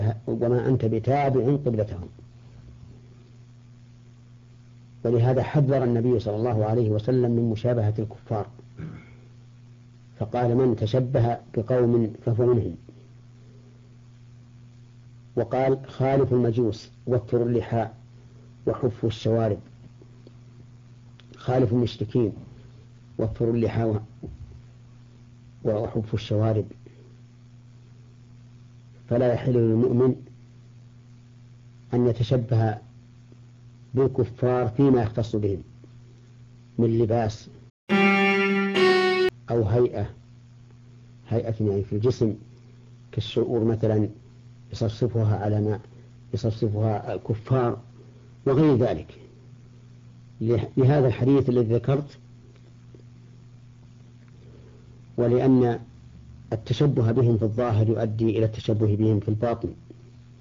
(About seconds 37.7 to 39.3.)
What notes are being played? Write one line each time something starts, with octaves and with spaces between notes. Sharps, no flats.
G3
F#4